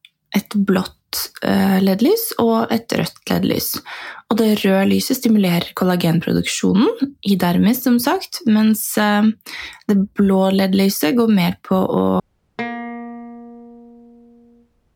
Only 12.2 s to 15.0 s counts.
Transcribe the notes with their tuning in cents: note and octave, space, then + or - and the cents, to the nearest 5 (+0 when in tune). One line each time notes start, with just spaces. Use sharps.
A#3 +25